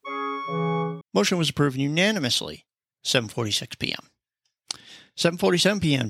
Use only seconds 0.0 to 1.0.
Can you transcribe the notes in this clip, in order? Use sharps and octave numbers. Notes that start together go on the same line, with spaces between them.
C#4 G#4 C#6
C#3 E3